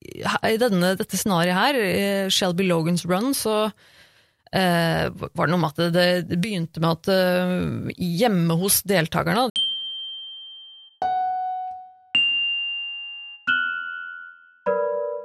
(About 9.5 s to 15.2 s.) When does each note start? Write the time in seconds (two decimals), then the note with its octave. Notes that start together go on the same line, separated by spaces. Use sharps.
9.56 G7
11.02 F#5
12.15 F7
13.47 F6 F#6 E7 F#7 G7
14.66 A#4 B4 D5 B5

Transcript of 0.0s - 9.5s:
i denne, dette scenarioet her, Shelby Logans Run, så eh, var det noe med at det, det begynte med at eh, hjemme hos deltakerne,